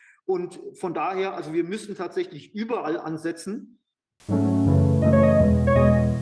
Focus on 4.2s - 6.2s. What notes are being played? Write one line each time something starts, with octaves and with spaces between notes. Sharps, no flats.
G#2 F#3 A3 C#4
F#2 C#3 E3 A3
F#2 C#3 E3 A3 D#5
C#5
D#5
E2 B2 G#3
C#5
E2 B2 G#3 D#5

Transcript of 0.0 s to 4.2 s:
Und von daher, also wir müssen tatsächlich überall ansetzen.